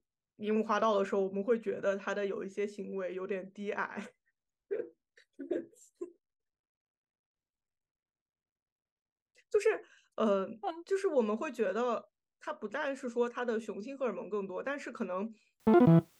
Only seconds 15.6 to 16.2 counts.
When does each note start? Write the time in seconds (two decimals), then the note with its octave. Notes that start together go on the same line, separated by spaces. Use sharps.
15.67 A3
15.74 F4
15.80 B3
15.87 E3